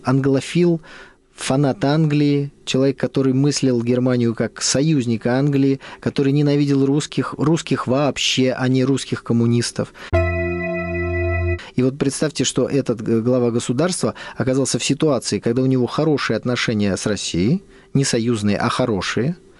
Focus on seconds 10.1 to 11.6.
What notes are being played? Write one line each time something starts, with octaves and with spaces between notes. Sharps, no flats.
F2 F4 E5 B6 D#7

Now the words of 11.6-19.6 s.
И вот представьте, что этот глава государства оказался в ситуации, когда у него хорошие отношения с Россией, не союзные, а хорошие,